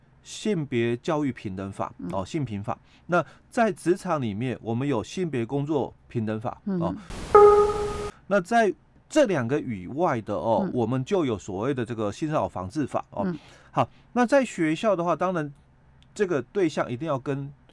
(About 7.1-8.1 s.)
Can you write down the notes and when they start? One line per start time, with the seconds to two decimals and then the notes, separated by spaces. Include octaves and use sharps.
7.35 G#4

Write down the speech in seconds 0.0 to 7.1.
性别教育平等法哦，性平法。那在职场里面，我们有性别工作平等法哦。